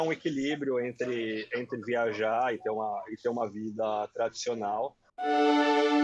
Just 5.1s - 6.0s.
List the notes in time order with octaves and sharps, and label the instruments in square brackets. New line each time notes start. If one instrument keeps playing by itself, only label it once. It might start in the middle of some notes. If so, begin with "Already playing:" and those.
[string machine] D4 A4 [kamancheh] F#5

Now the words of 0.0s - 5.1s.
um equilíbrio entre, entre viajar e ter uma, e ter uma vida tradicional